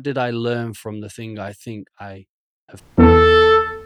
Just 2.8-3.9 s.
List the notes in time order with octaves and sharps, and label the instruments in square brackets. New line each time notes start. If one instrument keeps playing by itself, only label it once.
[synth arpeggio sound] E2 [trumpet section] A4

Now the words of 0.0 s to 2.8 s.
did I learn from the thing I think I have